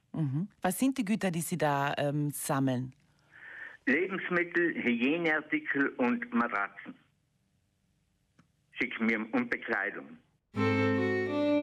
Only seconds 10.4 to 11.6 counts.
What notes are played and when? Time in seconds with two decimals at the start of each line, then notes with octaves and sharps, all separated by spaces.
10.54 G#2 C4 A4
10.97 F#4
11.30 D4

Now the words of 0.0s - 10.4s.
Mhm. Was sind die Güter, die Sie da ähm, sammeln? Lebensmittel, Hygieneartikel und Matratzen. Schicken wir und Bekleidung.